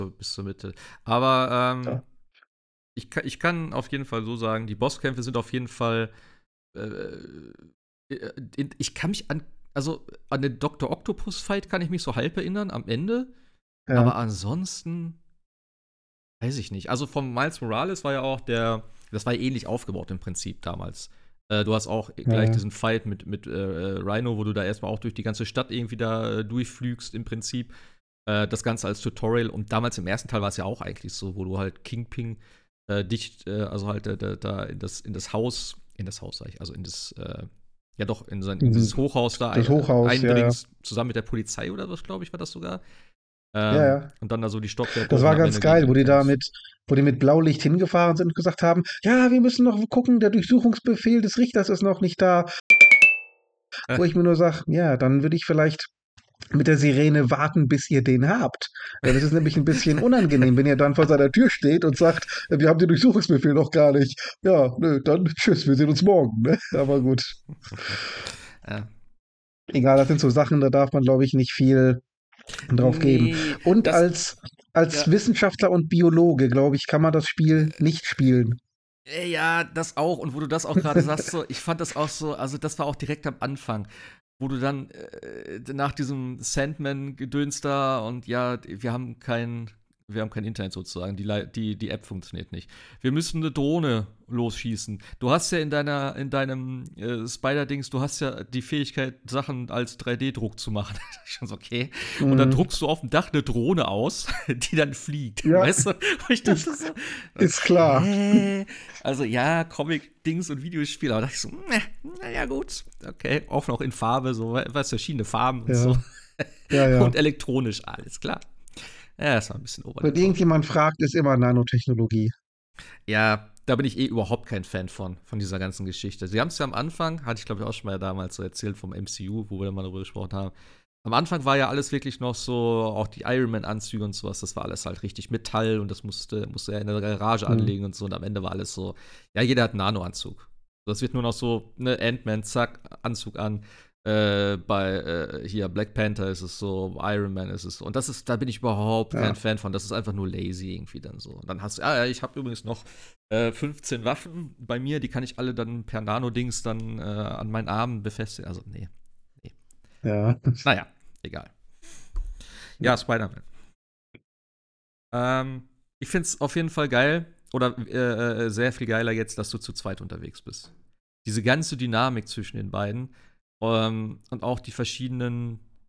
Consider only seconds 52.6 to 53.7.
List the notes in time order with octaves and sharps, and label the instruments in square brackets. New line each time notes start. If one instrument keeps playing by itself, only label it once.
[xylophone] D7
D7
C#7
E7